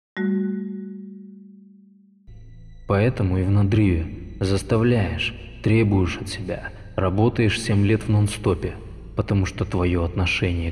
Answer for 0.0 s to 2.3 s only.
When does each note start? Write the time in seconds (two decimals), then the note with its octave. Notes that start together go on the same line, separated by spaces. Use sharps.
0.17 G3 A3 F#4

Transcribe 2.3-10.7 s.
Поэтому и в надрыве заставляешь, требуешь от себя, работаешь 7 лет в нон-стопе, потому что твое отношение